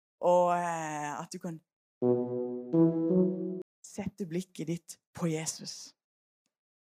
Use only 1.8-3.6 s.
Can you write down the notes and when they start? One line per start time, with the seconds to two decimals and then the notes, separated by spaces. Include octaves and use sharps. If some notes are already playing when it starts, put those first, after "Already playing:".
2.02 B2
2.73 E3
3.09 F#3